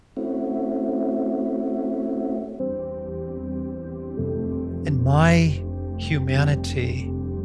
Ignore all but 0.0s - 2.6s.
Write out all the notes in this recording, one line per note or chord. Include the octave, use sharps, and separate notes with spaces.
A3 C4 C#4 E4 F#4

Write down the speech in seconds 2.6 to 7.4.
And my humanity